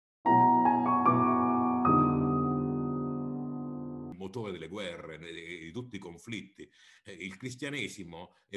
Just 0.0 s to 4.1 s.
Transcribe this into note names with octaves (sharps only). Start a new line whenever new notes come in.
B2 F#3 B3 E4 A#5
G#5
C#6
B2 F#3 B3 E4 D6
F2 D3 G3 B3 D#4 D#6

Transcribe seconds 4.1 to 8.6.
motore delle guerre, di tutti i conflitti. Eh, il cristianesimo è